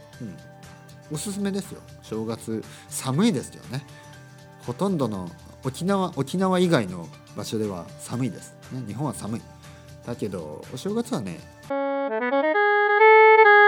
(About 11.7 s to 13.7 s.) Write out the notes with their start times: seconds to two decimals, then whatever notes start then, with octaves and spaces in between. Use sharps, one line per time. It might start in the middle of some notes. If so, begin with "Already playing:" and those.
Already playing: C#4
12.09 A3
12.20 B3
12.31 C#4
12.42 D#4
12.54 G#4
12.88 G#4
12.99 A4
13.37 A4
13.45 G#4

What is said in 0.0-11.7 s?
うん、おすすめですよ。正月寒いですよね。ほとんどの沖縄沖縄以外の場所では寒いです、ね、日本は寒い。だけどお正月はね